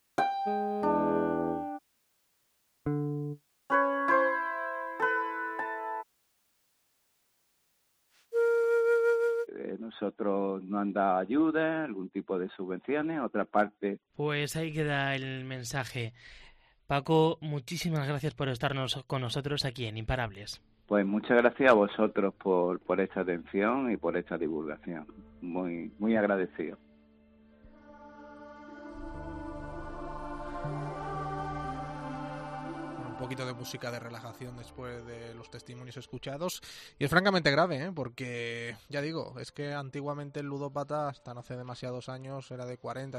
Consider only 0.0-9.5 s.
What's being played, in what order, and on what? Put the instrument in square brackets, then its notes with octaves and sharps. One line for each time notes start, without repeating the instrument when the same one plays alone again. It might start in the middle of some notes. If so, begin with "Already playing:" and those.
[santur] G5
[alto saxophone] G#3
[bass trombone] E2 [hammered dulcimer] D4
[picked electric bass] D3
[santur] C#4 B4 C#5
E4 C5
A4 B4
A5
[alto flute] A#4